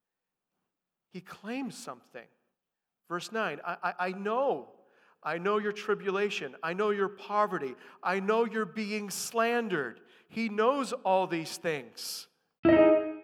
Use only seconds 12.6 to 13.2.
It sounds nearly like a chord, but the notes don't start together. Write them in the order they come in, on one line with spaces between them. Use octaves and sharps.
E4 D#5 D#4 G#4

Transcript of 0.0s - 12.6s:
He claims something. Verse 9 I, I, know. I know your tribulation. I know your poverty. I know you're being slandered. He knows all these things.